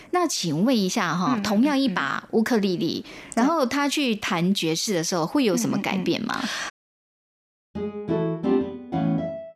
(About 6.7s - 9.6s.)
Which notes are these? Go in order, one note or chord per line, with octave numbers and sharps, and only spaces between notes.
G#3 G#4
E3 E4 F#4 A4
B3 C4 D4 F4 G4
B3
A2 E3 B3 C#4 F5 F#5
E5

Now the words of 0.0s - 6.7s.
那请问一下哈，同样一把乌克丽丽，然后他去弹爵士的时候，会有什么改变吗？